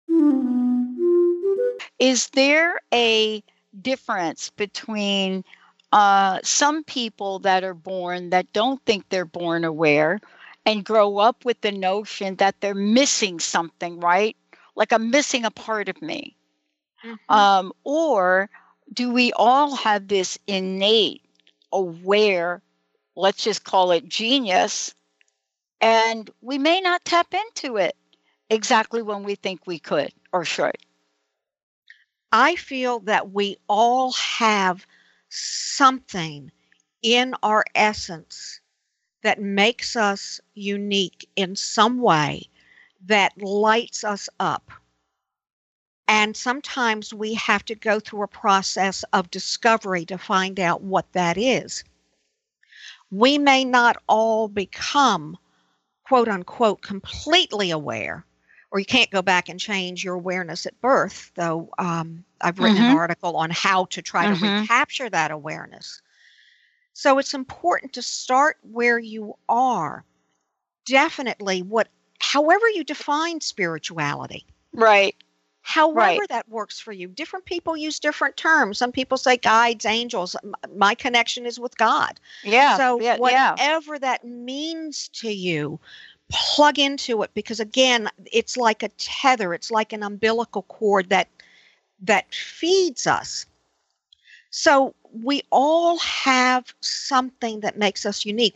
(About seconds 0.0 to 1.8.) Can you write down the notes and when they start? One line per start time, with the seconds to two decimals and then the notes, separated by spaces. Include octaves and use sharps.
0.09 E4
0.20 D4
0.31 C4
0.42 B3
0.98 F4
1.43 G4
1.57 B4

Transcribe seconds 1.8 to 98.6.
Is there a difference between uh, some people that are born that don't think they're born aware and grow up with the notion that they're missing something, right? Like I'm missing a part of me. Um, or do we all have this innate, aware, let's just call it genius, and we may not tap into it exactly when we think we could or should? I feel that we all have something in our essence that makes us unique in some way that lights us up. And sometimes we have to go through a process of discovery to find out what that is. We may not all become, quote unquote, completely aware, or you can't go back and change your awareness at birth, though um, I've written an Mhm. article on how to try to Mhm. recapture that awareness. So it's important to start where you are. Definitely what however you define spirituality. Right. However Right. that works for you. Different people use different terms. Some people say guides, angels. My connection is with God. Yeah, So yeah, yeah. whatever that means to you, plug into it because again, it's like a tether. It's like an umbilical cord that that feeds us. So we all have something that makes us unique.